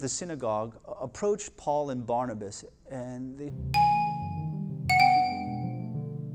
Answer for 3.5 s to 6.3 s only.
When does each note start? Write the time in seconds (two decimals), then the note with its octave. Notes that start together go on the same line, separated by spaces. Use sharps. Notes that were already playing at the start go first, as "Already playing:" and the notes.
Already playing: C3 E3 G3
3.58 D2
3.74 E3 G#5
3.90 A3
4.06 C#3
4.21 F#2
4.37 D#3
4.53 G3
4.69 C3
4.85 F2 F#5
5.00 B3 G5
5.16 D4
5.32 G#3
5.47 B2
5.63 F3
5.79 A3
5.94 D3